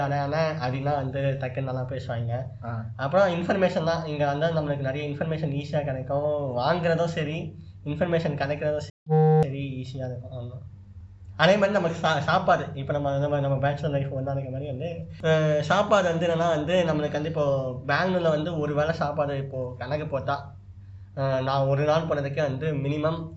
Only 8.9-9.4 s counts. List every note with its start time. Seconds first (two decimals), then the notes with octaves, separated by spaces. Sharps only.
9.09 D#3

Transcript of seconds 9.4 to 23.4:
சரி ஈஸியாக இருக்கும். ஆமாம் அதே மாதிரி நமக்கு சா சாப்பாடு. இப்போ நம்ம மாதிரி நம்ம பேச்சுலர் லைஃப் வந்து அந்த மாதிரி வந்து சாப்பாடு வந்து என்னன்னா வந்து நம்மளுக்கு வந்து இப்போ பெங்களூரில் வந்து ஒரு வேளை சாப்பாடு இப்போது கணக்கு போட்டால் நான் ஒரு நாள் போனதுக்கே வந்து மினிமம்